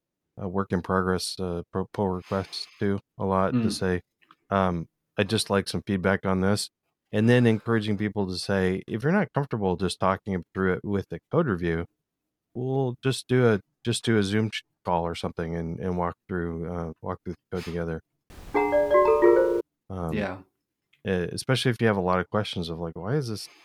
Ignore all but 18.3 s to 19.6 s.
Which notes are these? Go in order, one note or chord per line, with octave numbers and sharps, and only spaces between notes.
D4 G#4 F#5 A#5
D5
F#4 D5
A4 A#5
F4 G#4 A#4
C5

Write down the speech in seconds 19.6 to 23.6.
Um, yeah, especially if you have a lot of questions of like, why is this